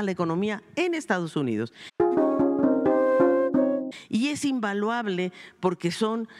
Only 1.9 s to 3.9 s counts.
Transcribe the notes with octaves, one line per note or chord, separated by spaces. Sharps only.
F4 G#4
C4
C#4 D#4 G4
C#4 F4 G#4
C#4
C4 D#4 A#4
D#4 G4 C5
C#4 F4
C4 D#4 C#5